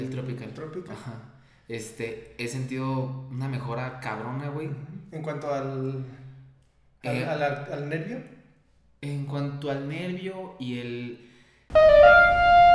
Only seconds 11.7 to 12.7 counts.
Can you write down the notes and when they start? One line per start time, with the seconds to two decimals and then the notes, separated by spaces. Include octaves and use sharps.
11.75 D#5
11.89 D5
12.03 F5